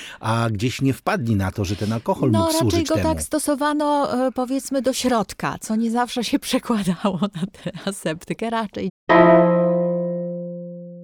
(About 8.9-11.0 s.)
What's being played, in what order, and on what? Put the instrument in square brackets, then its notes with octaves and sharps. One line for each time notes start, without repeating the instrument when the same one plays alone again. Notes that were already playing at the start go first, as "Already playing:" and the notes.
[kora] F3 E4 D#5